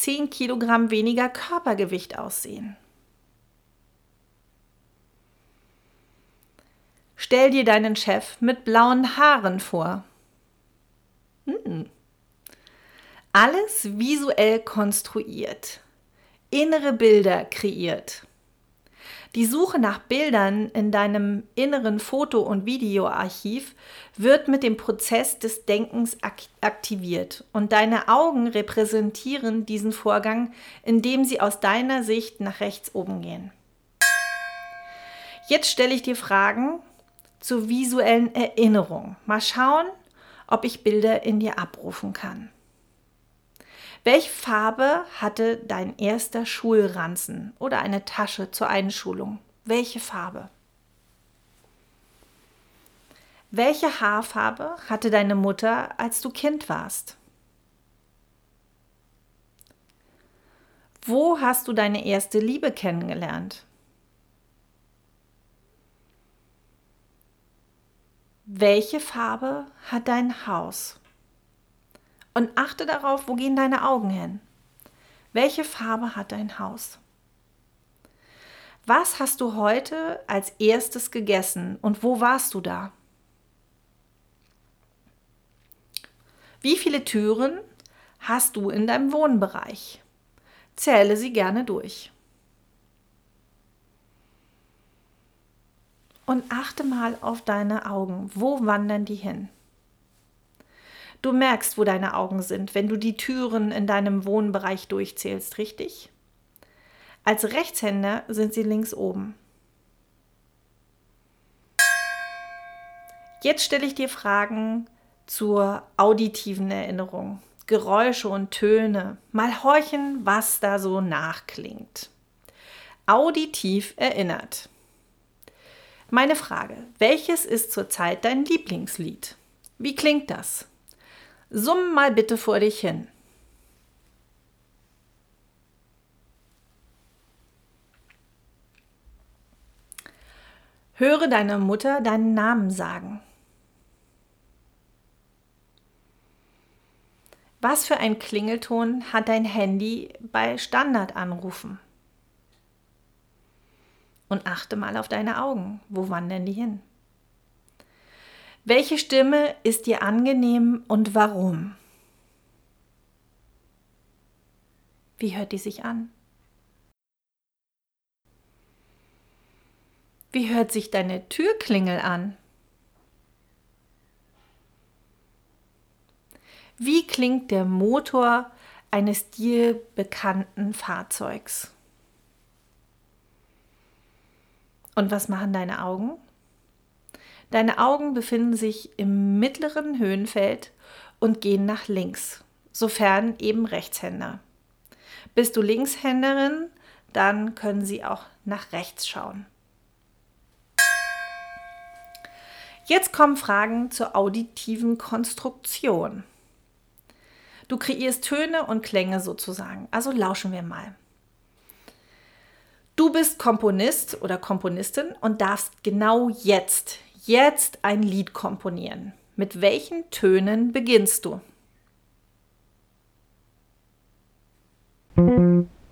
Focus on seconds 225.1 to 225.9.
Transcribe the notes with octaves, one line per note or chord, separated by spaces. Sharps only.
F3
B3
F3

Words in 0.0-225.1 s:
10 Kilogramm weniger Körpergewicht aussehen? Stell dir deinen Chef mit blauen Haaren vor. Hm. Alles visuell konstruiert, innere Bilder kreiert. Die Suche nach Bildern in deinem inneren Foto- und Videoarchiv wird mit dem Prozess des Denkens ak aktiviert und deine Augen repräsentieren diesen Vorgang, indem sie aus deiner Sicht nach rechts oben gehen. Jetzt stelle ich dir Fragen zur visuellen Erinnerung. Mal schauen, ob ich Bilder in dir abrufen kann. Welche Farbe hatte dein erster Schulranzen oder eine Tasche zur Einschulung? Welche Farbe? Welche Haarfarbe hatte deine Mutter, als du Kind warst? Wo hast du deine erste Liebe kennengelernt? Welche Farbe hat dein Haus? Und achte darauf, wo gehen deine Augen hin? Welche Farbe hat dein Haus? Was hast du heute als erstes gegessen und wo warst du da? Wie viele Türen hast du in deinem Wohnbereich? Zähle sie gerne durch. Und achte mal auf deine Augen. Wo wandern die hin? Du merkst, wo deine Augen sind, wenn du die Türen in deinem Wohnbereich durchzählst, richtig? Als Rechtshänder sind sie links oben. Jetzt stelle ich dir Fragen zur auditiven Erinnerung. Geräusche und Töne. Mal horchen, was da so nachklingt. Auditiv erinnert. Meine Frage, welches ist zurzeit dein Lieblingslied? Wie klingt das? Summ mal bitte vor dich hin. Höre deine Mutter deinen Namen sagen. Was für ein Klingelton hat dein Handy bei Standardanrufen? Und achte mal auf deine Augen. Wo wandern die hin? Welche Stimme ist dir angenehm und warum? Wie hört die sich an? Wie hört sich deine Türklingel an? Wie klingt der Motor eines dir bekannten Fahrzeugs? Und was machen deine Augen? Deine Augen befinden sich im mittleren Höhenfeld und gehen nach links, sofern eben Rechtshänder. Bist du Linkshänderin, dann können sie auch nach rechts schauen. Jetzt kommen Fragen zur auditiven Konstruktion. Du kreierst Töne und Klänge sozusagen, also lauschen wir mal. Du bist Komponist oder Komponistin und darfst genau jetzt jetzt ein Lied komponieren. Mit welchen Tönen beginnst du?